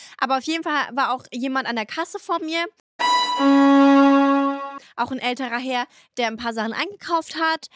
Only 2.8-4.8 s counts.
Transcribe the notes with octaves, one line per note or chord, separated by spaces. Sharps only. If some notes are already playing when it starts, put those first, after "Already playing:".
B5
C#4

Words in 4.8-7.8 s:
auch ein älterer Herr, der ein paar Sachen eingekauft hat.